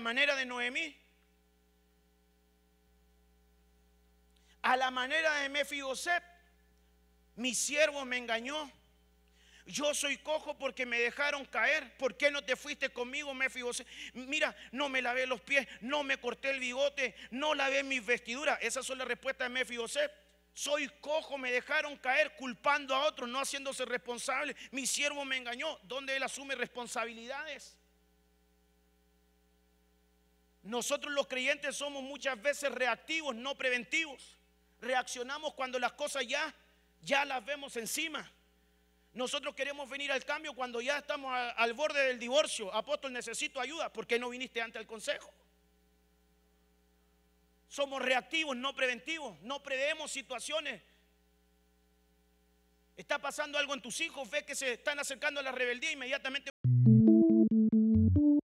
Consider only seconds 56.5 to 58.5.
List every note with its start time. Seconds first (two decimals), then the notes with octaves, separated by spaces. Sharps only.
56.64 B2
56.86 A3
57.07 E4
57.30 A3
57.51 A3
57.72 A3
57.95 F#2
58.16 D4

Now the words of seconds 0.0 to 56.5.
manera de Noemí, a la manera de Mefiboset. Mi siervo me engañó. Yo soy cojo porque me dejaron caer. ¿Por qué no te fuiste conmigo, Mefiboset? Mira, no me lavé los pies, no me corté el bigote, no lavé mis vestiduras. Esas son las respuestas de Mefiboset. Soy cojo, me dejaron caer culpando a otros, no haciéndose responsable. Mi siervo me engañó. ¿Dónde él asume responsabilidades? Nosotros los creyentes somos muchas veces reactivos, no preventivos. Reaccionamos cuando las cosas ya, ya las vemos encima. Nosotros queremos venir al cambio cuando ya estamos al borde del divorcio. Apóstol, necesito ayuda. ¿Por qué no viniste ante el consejo? Somos reactivos, no preventivos. No preveemos situaciones. Está pasando algo en tus hijos, ve que se están acercando a la rebeldía, inmediatamente